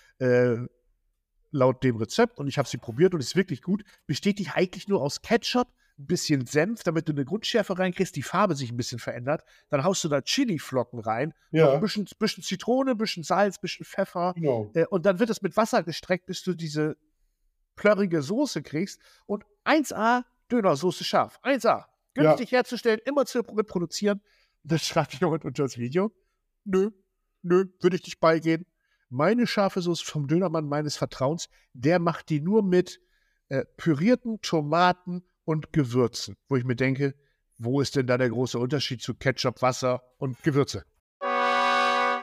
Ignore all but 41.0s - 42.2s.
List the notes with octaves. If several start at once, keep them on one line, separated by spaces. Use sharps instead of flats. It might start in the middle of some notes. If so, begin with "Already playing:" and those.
B3 G4 B4 C#5